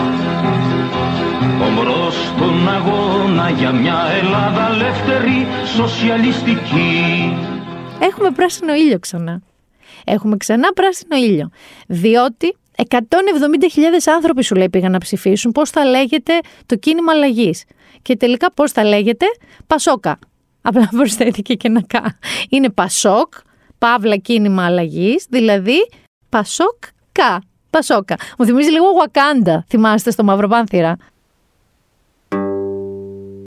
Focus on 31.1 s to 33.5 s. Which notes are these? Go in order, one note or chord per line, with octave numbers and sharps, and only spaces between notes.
G2